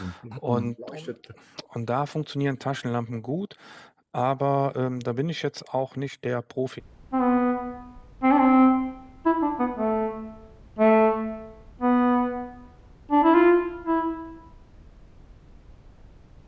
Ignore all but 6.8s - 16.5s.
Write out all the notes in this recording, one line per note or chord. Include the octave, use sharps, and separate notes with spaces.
C4
B3
C4
D4
C4
E4
D4
B3
A3
A3
B3
D4
E4
F4
E4